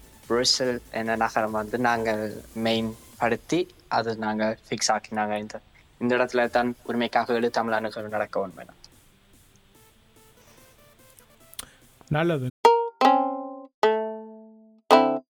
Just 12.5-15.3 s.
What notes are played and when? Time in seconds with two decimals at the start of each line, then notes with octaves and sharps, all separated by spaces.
12.65 A#4
13.01 C4 C#4
13.83 A3
14.91 D3 C4 E4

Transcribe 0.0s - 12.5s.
புருசல் என்ற நகரம் வந்து நாங்கள் மெயின் படுத்தி அது நாங்கள் ஃபிக்ஸ் ஆக்கினாங்க. இந்த இந்த இடத்துல தான் உரிமைக்காக எழு தமிழானுகள் நடக்க உண்மை நல்லது.